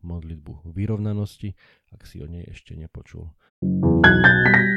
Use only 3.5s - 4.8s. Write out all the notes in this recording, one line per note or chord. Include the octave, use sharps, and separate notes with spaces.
F#1
E2
B1 F#6 G#6
B2 G6 A6
G3 B6
A#6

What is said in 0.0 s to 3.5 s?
modlitbu vyrovnanosti, ak si o nej ešte nepočul.